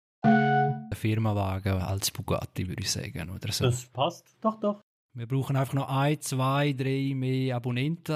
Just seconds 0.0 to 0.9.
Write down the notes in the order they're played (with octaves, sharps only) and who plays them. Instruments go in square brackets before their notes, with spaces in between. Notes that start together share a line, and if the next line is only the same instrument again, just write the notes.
[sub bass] C#3 [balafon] A3 [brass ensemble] F#5